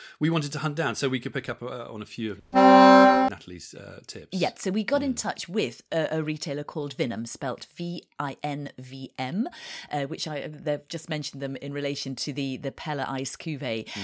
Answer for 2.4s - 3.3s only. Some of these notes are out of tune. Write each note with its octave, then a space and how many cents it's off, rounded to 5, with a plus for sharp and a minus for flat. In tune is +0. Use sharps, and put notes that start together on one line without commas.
G3 -25 C4 +0